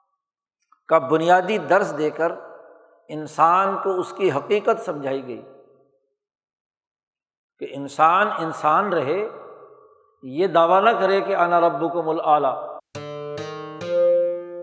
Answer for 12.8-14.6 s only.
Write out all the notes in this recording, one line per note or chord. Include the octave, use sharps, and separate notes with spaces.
D3
D#3
F3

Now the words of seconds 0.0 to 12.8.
کا بنیادی درس دے کر انسان کو اس کی حقیقت سمجھائی گئی کہ انسان انسان رہے یہ دعویٰ نہ کرے کہ انا رب کو مل